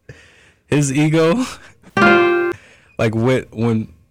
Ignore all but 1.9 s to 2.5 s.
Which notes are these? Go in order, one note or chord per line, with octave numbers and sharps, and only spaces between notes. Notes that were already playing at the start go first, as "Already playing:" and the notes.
F4 G4 C5